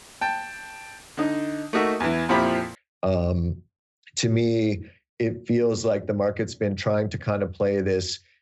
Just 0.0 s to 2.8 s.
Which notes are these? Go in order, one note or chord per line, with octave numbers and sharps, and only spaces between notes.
G5 A5
D3 D#4
A3 A#3 D#4 F#4 E5
E2 E3
F2 A#2 F3 E4 G4 B5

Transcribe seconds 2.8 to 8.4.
Um, to me, it feels like the market's been trying to kind of play this